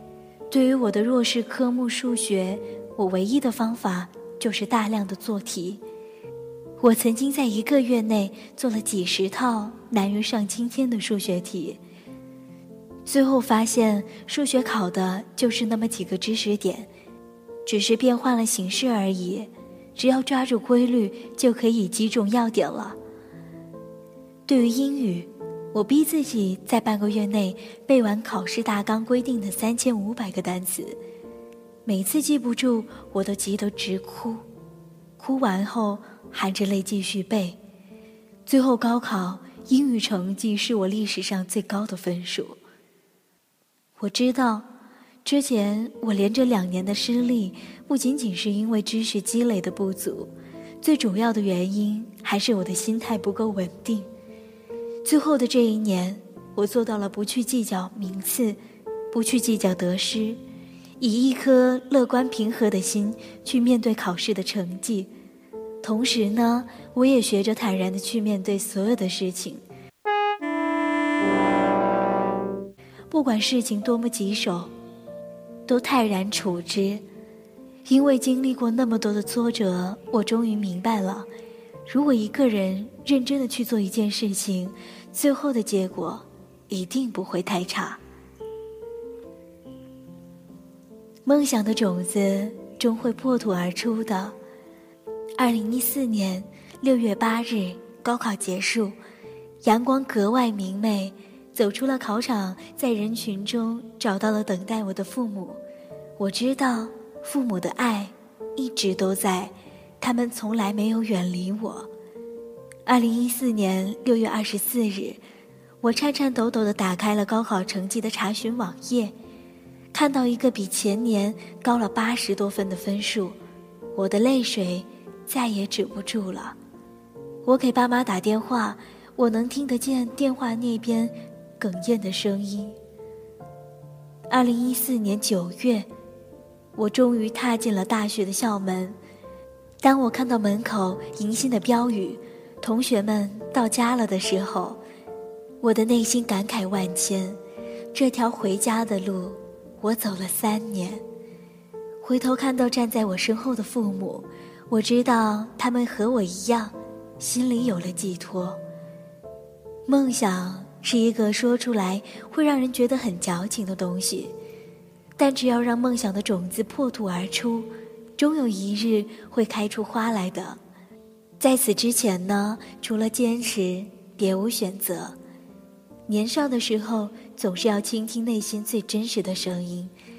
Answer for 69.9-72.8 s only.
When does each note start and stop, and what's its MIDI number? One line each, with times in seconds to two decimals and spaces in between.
70.06 70.32 68
70.42 71.98 62
70.42 72.48 64
71.22 72.68 35
71.22 72.68 55